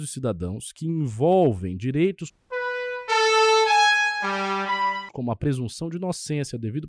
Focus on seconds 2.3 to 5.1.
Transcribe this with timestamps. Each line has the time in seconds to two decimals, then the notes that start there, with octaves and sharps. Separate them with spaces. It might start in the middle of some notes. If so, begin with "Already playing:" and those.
2.52 B4
3.09 A4
3.67 G#5
4.22 G3
4.67 B5